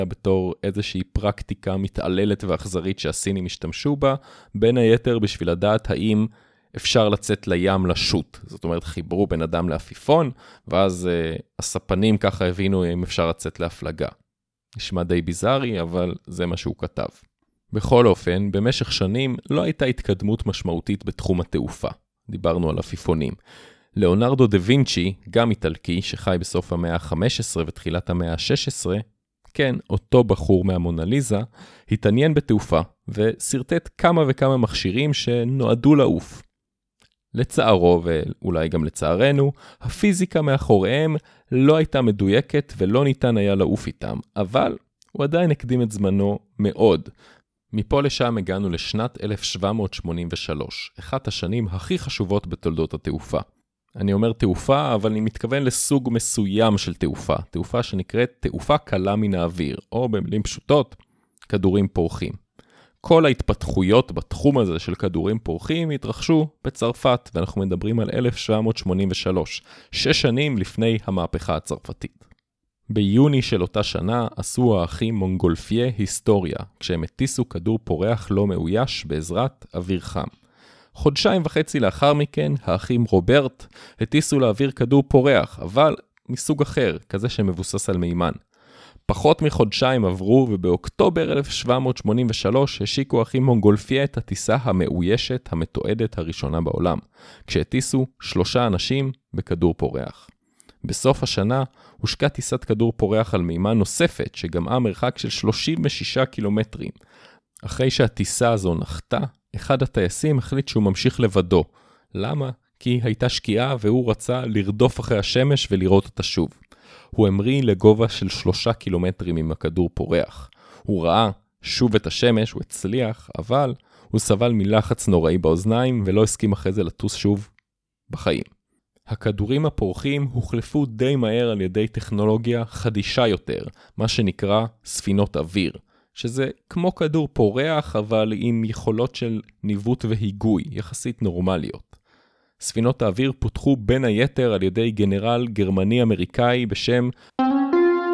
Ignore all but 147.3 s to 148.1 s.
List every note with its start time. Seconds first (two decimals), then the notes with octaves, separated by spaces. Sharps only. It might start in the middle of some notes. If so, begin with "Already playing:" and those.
147.39 C4
147.51 C#4
147.73 F4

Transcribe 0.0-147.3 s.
בתור איזושהי פרקטיקה מתעללת ואכזרית שהסינים השתמשו בה, בין היתר בשביל לדעת האם אפשר לצאת לים לשוט. זאת אומרת, חיברו בן אדם לעפיפון, ואז uh, הספנים ככה הבינו אם אפשר לצאת להפלגה. נשמע די ביזארי, אבל זה מה שהוא כתב. בכל אופן, במשך שנים לא הייתה התקדמות משמעותית בתחום התעופה. דיברנו על עפיפונים. ליאונרדו דה וינצ'י, גם איטלקי, שחי בסוף המאה ה-15 ותחילת המאה ה-16, כן, אותו בחור מהמונליזה, התעניין בתעופה, ושרטט כמה וכמה מכשירים שנועדו לעוף. לצערו, ואולי גם לצערנו, הפיזיקה מאחוריהם לא הייתה מדויקת ולא ניתן היה לעוף איתם, אבל הוא עדיין הקדים את זמנו מאוד. מפה לשם הגענו לשנת 1783, אחת השנים הכי חשובות בתולדות התעופה. אני אומר תעופה, אבל אני מתכוון לסוג מסוים של תעופה, תעופה שנקראת תעופה קלה מן האוויר, או במילים פשוטות, כדורים פורחים. כל ההתפתחויות בתחום הזה של כדורים פורחים התרחשו בצרפת, ואנחנו מדברים על 1783, שש שנים לפני המהפכה הצרפתית. ביוני של אותה שנה עשו האחים מונגולפיה היסטוריה, כשהם הטיסו כדור פורח לא מאויש בעזרת אוויר חם. חודשיים וחצי לאחר מכן, האחים רוברט הטיסו לאוויר כדור פורח, אבל מסוג אחר, כזה שמבוסס על מימן. פחות מחודשיים עברו, ובאוקטובר 1783 השיקו האחים מונגולפיה את הטיסה המאוישת המתועדת הראשונה בעולם, כשהטיסו שלושה אנשים בכדור פורח. בסוף השנה הושקה טיסת כדור פורח על מימן נוספת, שגמעה מרחק של 36 קילומטרים. אחרי שהטיסה הזו נחתה, אחד הטייסים החליט שהוא ממשיך לבדו. למה? כי הייתה שקיעה והוא רצה לרדוף אחרי השמש ולראות אותה שוב. הוא המריא לגובה של שלושה קילומטרים עם הכדור פורח. הוא ראה שוב את השמש, הוא הצליח, אבל הוא סבל מלחץ נוראי באוזניים ולא הסכים אחרי זה לטוס שוב בחיים. הכדורים הפורחים הוחלפו די מהר על ידי טכנולוגיה חדישה יותר, מה שנקרא ספינות אוויר. שזה כמו כדור פורח, אבל עם יכולות של ניווט והיגוי, יחסית נורמליות. ספינות האוויר פותחו בין היתר על ידי גנרל גרמני-אמריקאי בשם